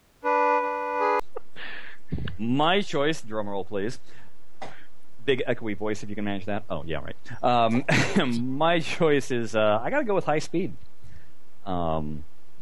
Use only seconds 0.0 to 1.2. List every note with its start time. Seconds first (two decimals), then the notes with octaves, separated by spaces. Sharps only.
0.24 D4 B4
0.62 D4
1.00 G#4